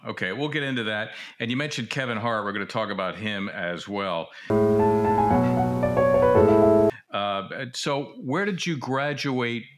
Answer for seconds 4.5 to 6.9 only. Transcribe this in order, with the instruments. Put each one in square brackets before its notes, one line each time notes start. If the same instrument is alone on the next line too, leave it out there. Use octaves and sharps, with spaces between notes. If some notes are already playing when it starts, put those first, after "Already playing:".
Already playing: [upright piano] A2 G#3
A5
A5
G#5
B2 F#3 F#5
F#5
D5
C#5
C#5
B4
A2 G#3 A4
E4
E4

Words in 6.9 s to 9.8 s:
Uh, so, where did you graduate?